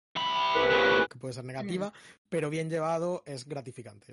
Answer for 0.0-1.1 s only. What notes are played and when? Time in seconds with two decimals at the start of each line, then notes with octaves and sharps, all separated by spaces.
0.16 C3 B5
0.54 C2 B4
0.71 A#2 C#3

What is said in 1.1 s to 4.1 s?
que puede ser negativa, pero bien llevado es gratificante.